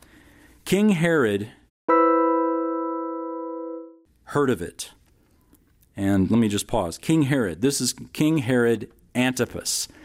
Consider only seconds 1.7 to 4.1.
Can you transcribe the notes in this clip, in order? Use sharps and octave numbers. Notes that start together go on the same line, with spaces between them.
E4 B4 C5 B5 E6 B6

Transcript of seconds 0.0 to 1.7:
King Herod